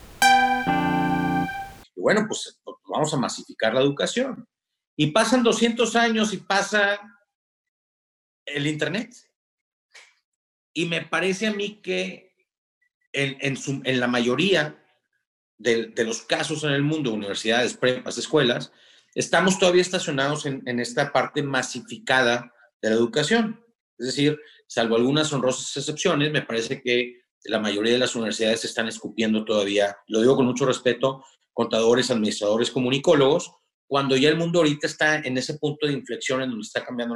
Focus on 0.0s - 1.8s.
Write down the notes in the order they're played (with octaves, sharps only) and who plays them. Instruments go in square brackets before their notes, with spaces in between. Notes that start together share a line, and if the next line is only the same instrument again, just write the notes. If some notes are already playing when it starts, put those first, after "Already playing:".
[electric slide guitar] B3 [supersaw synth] G5
[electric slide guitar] F2 D3 D4